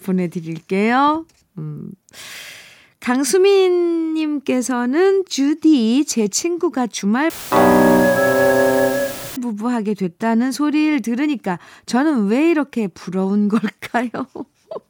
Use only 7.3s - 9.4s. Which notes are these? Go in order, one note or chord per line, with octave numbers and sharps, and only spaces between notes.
G2 B2 F#3 B3 D#4 G4 C#5
C3 E6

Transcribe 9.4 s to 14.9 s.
부부하게 됐다는 소리를 들으니까 저는 왜 이렇게 부러운 걸까요?